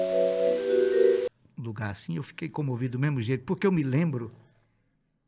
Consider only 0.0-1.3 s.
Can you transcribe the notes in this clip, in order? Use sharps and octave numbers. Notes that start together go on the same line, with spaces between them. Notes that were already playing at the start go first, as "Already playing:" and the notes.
Already playing: F#3 C#4 F#4 C#5 E5
B4
B4
B3 E4 B4
G4
F#4
G4
A#4
B4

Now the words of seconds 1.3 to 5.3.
lugar assim. Eu fiquei comovido do mesmo jeito, porque eu me lembro